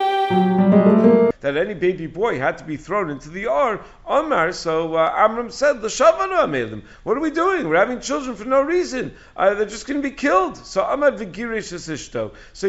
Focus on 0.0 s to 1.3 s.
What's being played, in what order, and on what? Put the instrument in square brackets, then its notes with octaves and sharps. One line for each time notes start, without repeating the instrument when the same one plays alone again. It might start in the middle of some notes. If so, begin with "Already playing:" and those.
Already playing: [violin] G4
[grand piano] F#3
G3
G#3
A3
A#3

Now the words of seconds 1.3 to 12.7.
that any baby boy had to be thrown into the Or, Omar, so uh, Amram said, L'shavanu amelim. What are we doing? We're having children for no reason. Uh, they're just going to be killed. So Amar v'girish ishto. So